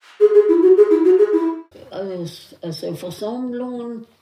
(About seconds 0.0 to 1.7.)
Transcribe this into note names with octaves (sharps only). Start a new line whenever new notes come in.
G#4
G#4
E4
F#4
G#4
E4
F#4
G#4
E4